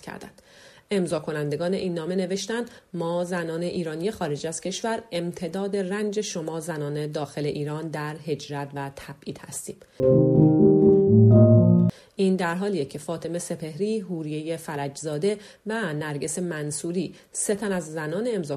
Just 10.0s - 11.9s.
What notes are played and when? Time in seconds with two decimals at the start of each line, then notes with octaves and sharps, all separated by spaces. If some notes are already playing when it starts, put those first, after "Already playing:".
Already playing: C3 C5
10.10 D#3
10.34 D#3
10.59 G3
10.82 G3
11.07 A2
11.31 A#2 D#5
11.55 F3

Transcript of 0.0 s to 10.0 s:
کردند. امضا کنندگان این نامه نوشتند ما زنان ایرانی خارج از کشور امتداد رنج شما زنان داخل ایران در هجرت و تبعید هستیم